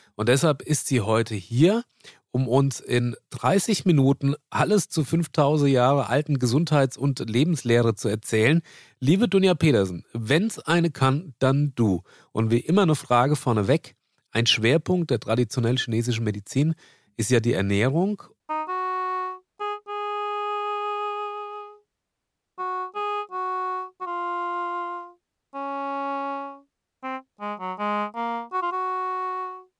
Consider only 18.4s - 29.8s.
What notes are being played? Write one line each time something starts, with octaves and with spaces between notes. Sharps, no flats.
D#4
F#4
G#4
G#4
F#4
G#4
F#4
F#4
F4
C#4
C4
G#3
F#3
G#3
A#3
F#4
F4
F#4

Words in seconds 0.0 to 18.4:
Und deshalb ist sie heute hier, um uns in 30 Minuten alles zu 5000 Jahre alten Gesundheits- und Lebenslehre zu erzählen. Liebe Dunja Petersen, wenn's eine kann, dann du. Und wie immer eine Frage vorneweg. Ein Schwerpunkt der traditionell chinesischen Medizin ist ja die Ernährung.